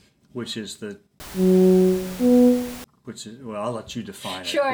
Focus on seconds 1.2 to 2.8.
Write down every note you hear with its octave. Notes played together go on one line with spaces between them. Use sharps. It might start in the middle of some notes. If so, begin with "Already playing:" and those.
F#3
B3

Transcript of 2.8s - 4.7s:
which is well, I'll let you define sure.